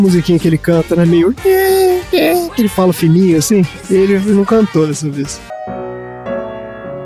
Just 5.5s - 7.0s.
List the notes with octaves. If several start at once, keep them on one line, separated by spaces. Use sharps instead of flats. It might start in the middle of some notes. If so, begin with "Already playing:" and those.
Already playing: D#5 F#5
B1 B2 F#3
B1 A2 F#3 A3 C#5 E5
C#3 F#3